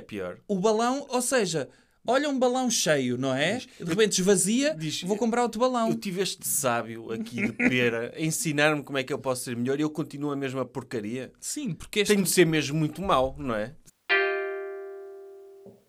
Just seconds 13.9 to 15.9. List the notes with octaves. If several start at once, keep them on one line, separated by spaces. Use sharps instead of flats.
F4 G4 D#5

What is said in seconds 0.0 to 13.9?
é pior. o balão, ou seja, olha um balão cheio, não é? De repente esvazia, Diz- vou comprar outro balão. Eu tive este sábio aqui de pera a ensinar-me como é que eu posso ser melhor e eu continuo a mesma porcaria. Sim, porque este Tenho de ser mesmo muito mau, não é?